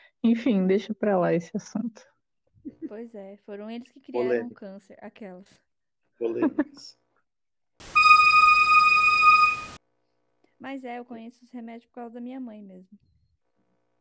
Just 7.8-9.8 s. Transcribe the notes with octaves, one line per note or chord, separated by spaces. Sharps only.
D#6 D#7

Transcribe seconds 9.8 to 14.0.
Mas é, eu conheço os remédios por causa da minha mãe mesmo.